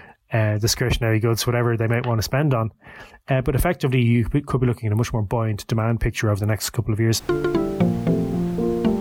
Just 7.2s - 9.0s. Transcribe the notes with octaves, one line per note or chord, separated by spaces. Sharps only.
D3 F4
F4
G3 D4 E4
A#2 F3
E3 F3 A3 C4 G4
F3
A#3 F4
G3 A3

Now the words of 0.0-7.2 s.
uh, discretionary goods, whatever they might want to spend on. Uh, but effectively, you could be looking at a much more buoyant demand picture over the next couple of years.